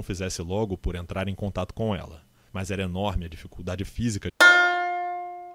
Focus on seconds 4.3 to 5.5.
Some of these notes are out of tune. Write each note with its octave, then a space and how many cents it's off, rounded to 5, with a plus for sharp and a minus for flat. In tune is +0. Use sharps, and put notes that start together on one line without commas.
F4 +25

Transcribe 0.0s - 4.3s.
fizesse logo por entrar em contato com ela. Mas era enorme a dificuldade física